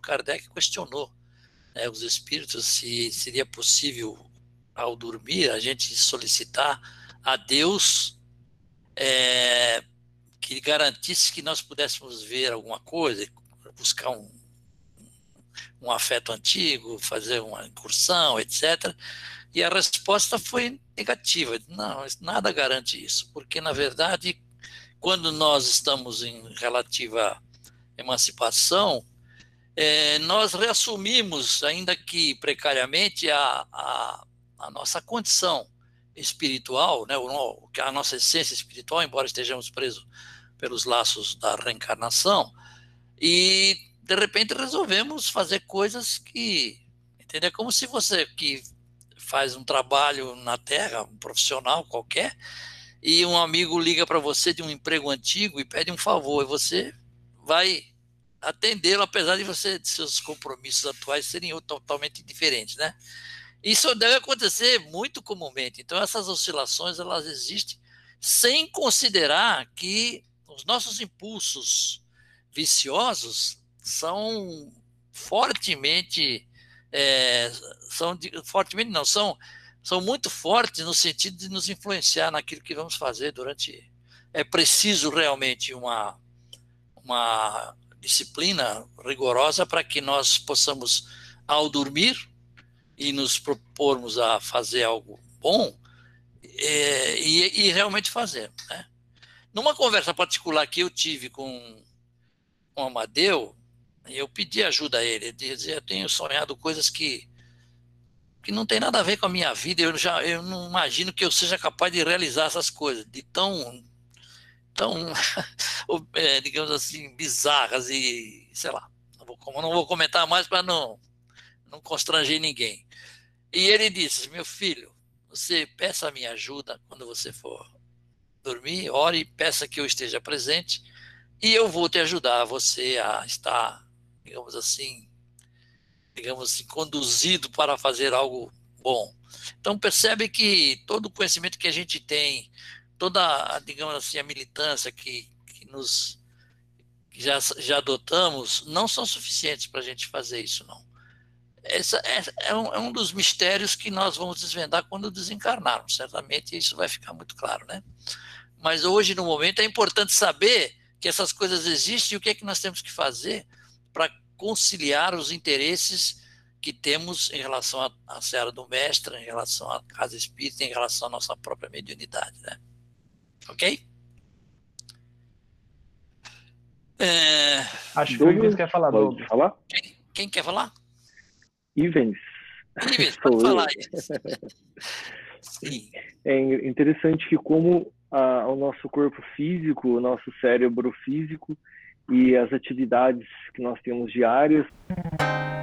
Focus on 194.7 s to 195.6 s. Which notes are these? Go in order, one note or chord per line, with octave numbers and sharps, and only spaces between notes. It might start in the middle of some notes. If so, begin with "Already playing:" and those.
F#3
F3
E3
D#3
B2 D3 G#3 C4 D#4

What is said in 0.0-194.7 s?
Kardec questionou. Né, os espíritos, se seria possível, ao dormir, a gente solicitar a Deus é, que garantisse que nós pudéssemos ver alguma coisa, buscar um, um afeto antigo, fazer uma incursão, etc. E a resposta foi negativa. Não, nada garante isso, porque na verdade, quando nós estamos em relativa emancipação, é, nós reassumimos, ainda que precariamente, a, a, a nossa condição espiritual, né, a nossa essência espiritual, embora estejamos presos pelos laços da reencarnação, e de repente resolvemos fazer coisas que, entendeu? Como se você que faz um trabalho na Terra, um profissional qualquer, e um amigo liga para você de um emprego antigo e pede um favor, e você vai atendê-lo, apesar de você de seus compromissos atuais serem totalmente diferentes, né? Isso deve acontecer muito comumente. Então essas oscilações elas existem sem considerar que os nossos impulsos viciosos são fortemente é, são fortemente não são são muito fortes no sentido de nos influenciar naquilo que vamos fazer durante é preciso realmente uma uma disciplina rigorosa para que nós possamos ao dormir e nos propormos a fazer algo bom é, e, e, realmente fazer né? numa conversa particular que eu tive com o Amadeu eu pedi ajuda a ele, ele dizia, eu tenho sonhado coisas que que não tem nada a ver com a minha vida, eu já eu não imagino que eu seja capaz de realizar essas coisas, de tão tão é, digamos assim, bizarras e sei lá, não vou, não vou comentar mais para não não constranger ninguém. E ele disse: "Meu filho, você peça a minha ajuda quando você for dormir, ore peça que eu esteja presente, e eu vou te ajudar você a estar digamos assim, digamos assim, conduzido para fazer algo bom. Então percebe que todo o conhecimento que a gente tem, toda, digamos assim, a militância que, que nos que já, já adotamos, não são suficientes para a gente fazer isso, não. Essa é, é, um, é um dos mistérios que nós vamos desvendar quando desencarnarmos, certamente isso vai ficar muito claro, né? Mas hoje, no momento, é importante saber que essas coisas existem e o que é que nós temos que fazer conciliar os interesses que temos em relação à, à Serra do Mestre, em relação à Casa Espírita, em relação à nossa própria mediunidade, né? Ok? É... Acho que o Ivens quer falar. Pode falar? Quem, quem, quer falar? Ivens. Ivens, pode falar. Sim. É interessante que como a, o nosso corpo físico, o nosso cérebro físico, e as atividades que nós temos diárias